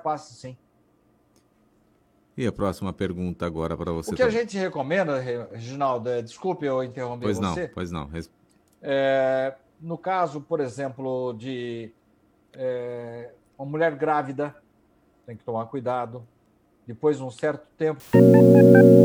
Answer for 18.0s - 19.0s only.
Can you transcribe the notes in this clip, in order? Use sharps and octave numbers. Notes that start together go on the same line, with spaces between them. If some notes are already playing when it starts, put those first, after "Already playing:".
B2 F#3 A#3 C#4 A#5
A5
G#5
G5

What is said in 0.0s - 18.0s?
passe sim. E a próxima pergunta agora para você. O que a gente recomenda, Reginaldo, é, desculpe eu interromper pois você. Pois não, pois não. É, no caso, por exemplo, de é, uma mulher grávida, tem que tomar cuidado. Depois de um certo tempo